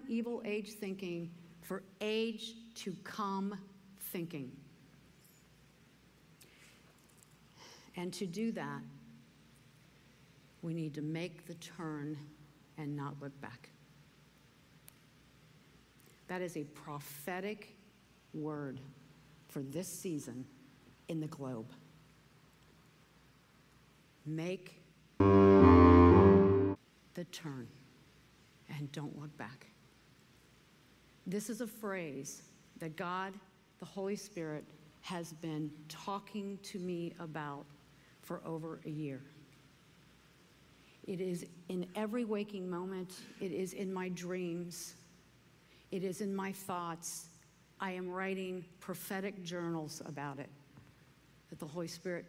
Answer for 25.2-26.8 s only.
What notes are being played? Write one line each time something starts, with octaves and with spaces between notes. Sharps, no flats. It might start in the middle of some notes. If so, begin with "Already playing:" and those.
Already playing: G2
F2
G2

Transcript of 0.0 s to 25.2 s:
evil age thinking for age to come thinking. And to do that, we need to make the turn and not look back. That is a prophetic word for this season in the globe. Make